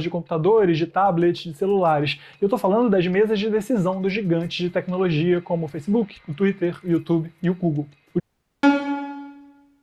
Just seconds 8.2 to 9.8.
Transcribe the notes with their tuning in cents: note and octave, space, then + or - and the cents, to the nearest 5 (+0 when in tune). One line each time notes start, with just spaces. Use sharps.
C#4 +35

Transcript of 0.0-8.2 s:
de computadores, de tablets, de celulares. Eu estou falando das mesas de decisão dos gigantes de tecnologia como o Facebook, o Twitter, o YouTube e o Google. O